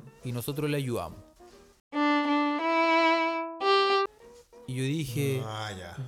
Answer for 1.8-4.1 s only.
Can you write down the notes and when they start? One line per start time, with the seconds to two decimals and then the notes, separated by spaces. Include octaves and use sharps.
1.94 D4
2.28 D4
2.62 E4
3.63 G4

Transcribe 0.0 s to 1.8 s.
y nosotros le ayudamos.